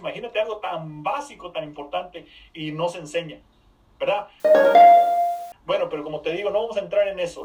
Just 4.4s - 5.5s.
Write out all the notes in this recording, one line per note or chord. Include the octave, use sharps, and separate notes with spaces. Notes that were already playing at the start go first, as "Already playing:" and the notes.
D#5
C#5
A#4
F5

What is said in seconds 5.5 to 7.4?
Bueno, pero como te digo, no vamos a entrar en eso.